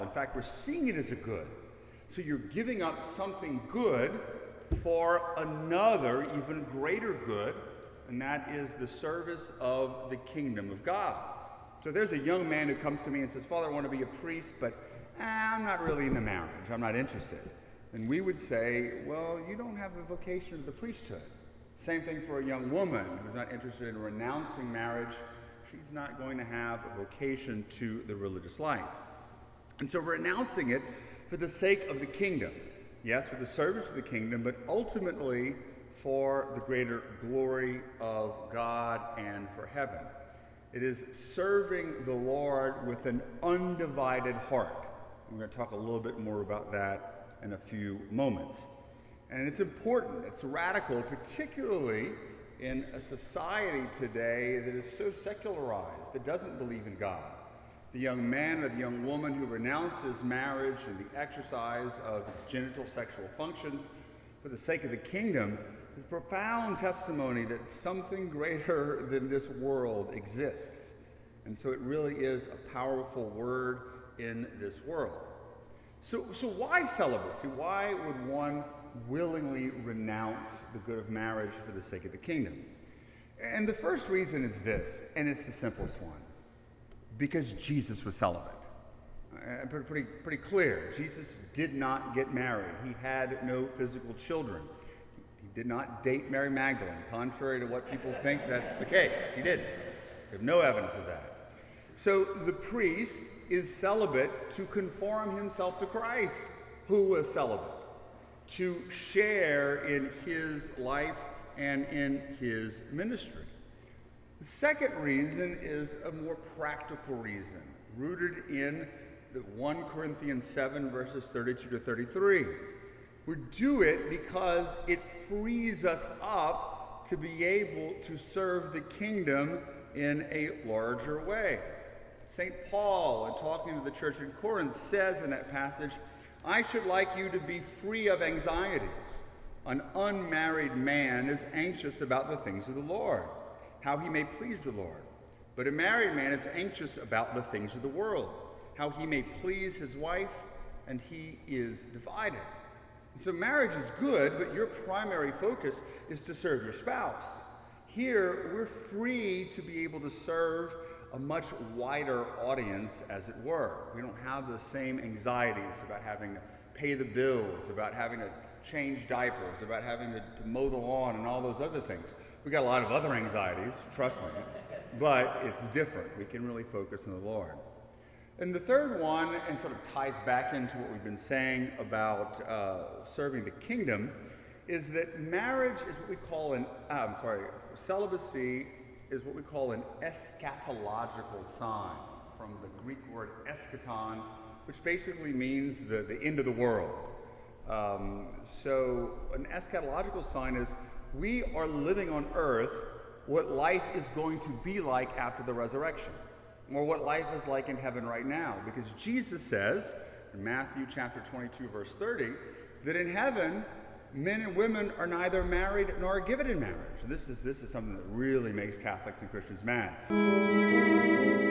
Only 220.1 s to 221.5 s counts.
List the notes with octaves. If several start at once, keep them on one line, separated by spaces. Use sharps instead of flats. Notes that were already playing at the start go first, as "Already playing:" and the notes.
Already playing: G#3 E4
G3
G3
G#3
G3 A#3
G3 A#3
G#3 C4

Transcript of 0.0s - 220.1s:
In fact, we're seeing it as a good. So you're giving up something good for another, even greater good, and that is the service of the kingdom of God. So there's a young man who comes to me and says, Father, I want to be a priest, but eh, I'm not really into marriage. I'm not interested. And we would say, Well, you don't have a vocation of the priesthood. Same thing for a young woman who's not interested in renouncing marriage. She's not going to have a vocation to the religious life. And so renouncing it for the sake of the kingdom. Yes, for the service of the kingdom, but ultimately for the greater glory of God and for heaven. It is serving the Lord with an undivided heart. We're going to talk a little bit more about that in a few moments. And it's important, it's radical, particularly in a society today that is so secularized, that doesn't believe in God. The young man or the young woman who renounces marriage and the exercise of his genital sexual functions for the sake of the kingdom is a profound testimony that something greater than this world exists. And so it really is a powerful word in this world. So, so why celibacy? Why would one willingly renounce the good of marriage for the sake of the kingdom? And the first reason is this, and it's the simplest one because Jesus was celibate. Uh, pretty, pretty pretty clear. Jesus did not get married, he had no physical children. He did not date Mary Magdalene, contrary to what people think that's the case. He didn't. We have no evidence of that. So the priest is celibate to conform himself to Christ, who was celibate, to share in his life and in his ministry. The second reason is a more practical reason, rooted in the 1 Corinthians 7, verses 32 to 33. We do it because it frees us up to be able to serve the kingdom in a larger way. St. Paul, in talking to the church in Corinth, says in that passage, I should like you to be free of anxieties. An unmarried man is anxious about the things of the Lord how he may please the Lord. But a married man is anxious about the things of the world, how he may please his wife, and he is divided. And so marriage is good, but your primary focus is to serve your spouse. Here, we're free to be able to serve a much wider audience, as it were. We don't have the same anxieties about having to pay the bills, about having to change diapers, about having to, to mow the lawn, and all those other things. We got a lot of other anxieties, trust me, but it's different. We can really focus on the Lord. And the third one, and sort of ties back into what we've been saying about uh, serving the kingdom, is that marriage is what we call an, uh, I'm sorry, celibacy is what we call an eschatological sign from the Greek word eschaton, which basically means the, the end of the world. Um, so, an eschatological sign is we are living on earth what life is going to be like after the resurrection, or what life is like in heaven right now. Because Jesus says in Matthew chapter 22, verse 30, that in heaven, men and women are neither married nor given in marriage. This is, this is something that really makes Catholics and Christians mad.